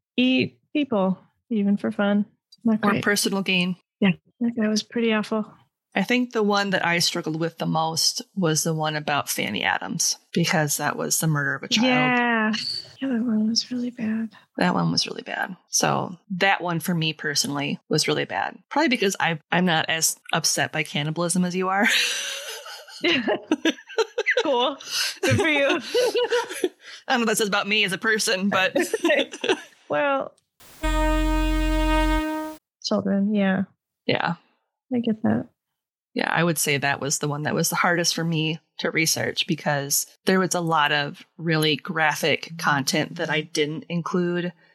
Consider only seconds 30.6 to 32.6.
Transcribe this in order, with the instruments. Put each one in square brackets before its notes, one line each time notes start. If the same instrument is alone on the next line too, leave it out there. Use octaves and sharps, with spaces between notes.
[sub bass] F1 [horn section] D#4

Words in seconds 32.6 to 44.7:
children. Yeah, yeah. I get that. Yeah, I would say that was the one that was the hardest for me to research because there was a lot of really graphic content that I didn't include